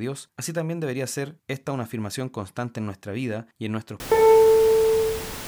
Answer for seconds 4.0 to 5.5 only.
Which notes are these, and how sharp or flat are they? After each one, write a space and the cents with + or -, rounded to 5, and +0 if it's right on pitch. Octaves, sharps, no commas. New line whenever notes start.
A4 +15